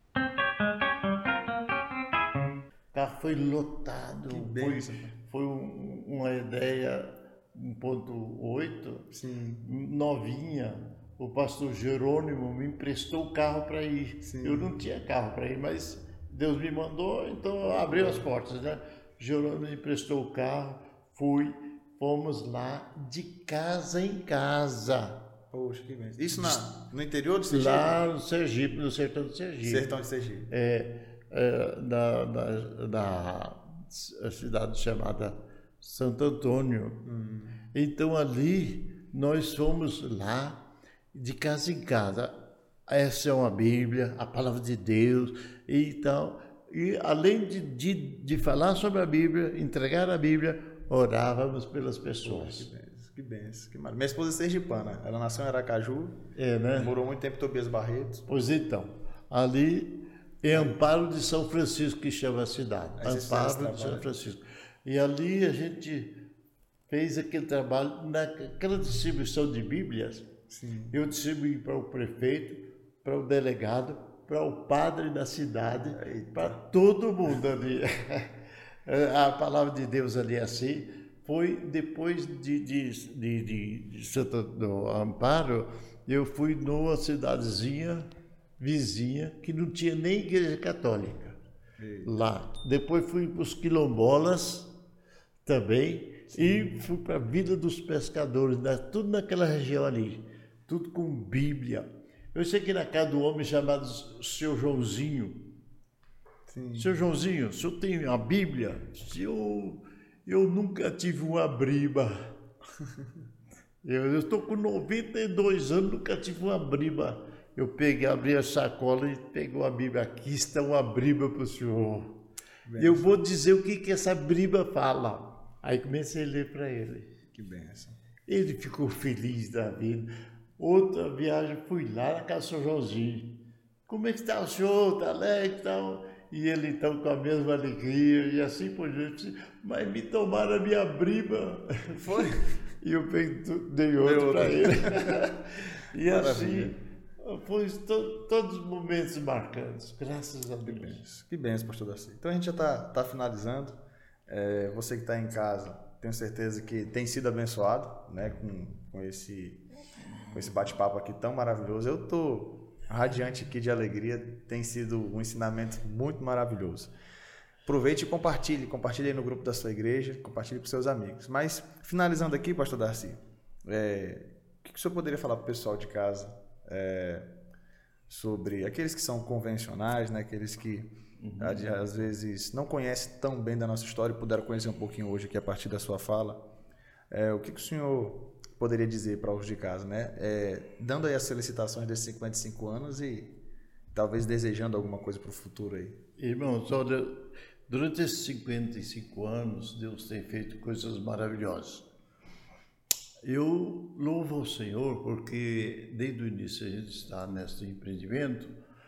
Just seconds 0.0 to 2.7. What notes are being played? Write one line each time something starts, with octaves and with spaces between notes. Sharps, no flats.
C4
G4 C#5
G#3
C#4 G4 C#5
G3
C4 F4 A#4
A#3
C#4 G4
C4
E4 G#4
C#3